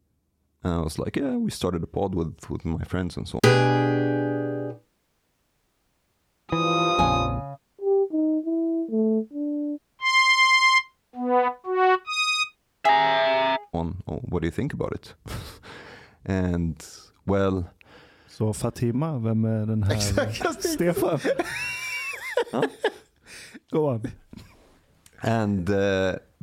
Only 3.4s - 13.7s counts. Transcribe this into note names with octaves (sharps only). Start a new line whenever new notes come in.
B2 D4 G4 G#4
G2 E3 F3 F4 D#6
A#1 F2 C#3 G#5
G4
D#4
E4
A3
D4
C6
B3
F#4
D#6
G#4 E5 A#5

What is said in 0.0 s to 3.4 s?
And I was like, yeah, we started a pod with, with my friends and so